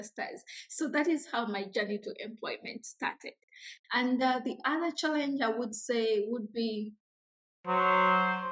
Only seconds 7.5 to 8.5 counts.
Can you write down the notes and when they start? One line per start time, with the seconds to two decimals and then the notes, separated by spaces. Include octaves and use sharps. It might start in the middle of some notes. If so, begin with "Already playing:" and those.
7.67 F#3 C5